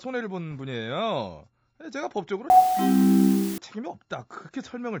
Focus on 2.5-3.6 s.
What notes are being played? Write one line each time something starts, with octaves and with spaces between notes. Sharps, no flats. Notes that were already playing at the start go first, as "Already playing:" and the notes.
Already playing: F#5
G3 C4 E4 G4